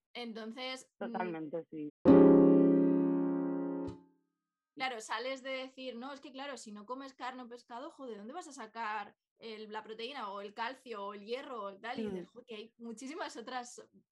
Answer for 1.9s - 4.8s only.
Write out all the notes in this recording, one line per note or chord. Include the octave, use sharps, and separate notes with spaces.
F3 G#3 C#4 D#4 G4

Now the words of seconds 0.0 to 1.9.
Entonces, mm, totalmente, sí.